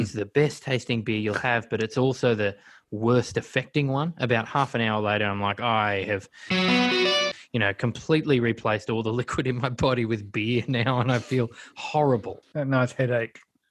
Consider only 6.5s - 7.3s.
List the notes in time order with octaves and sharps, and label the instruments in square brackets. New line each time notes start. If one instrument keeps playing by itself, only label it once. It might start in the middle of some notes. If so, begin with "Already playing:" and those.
[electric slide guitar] F#3
B3
F#4
D5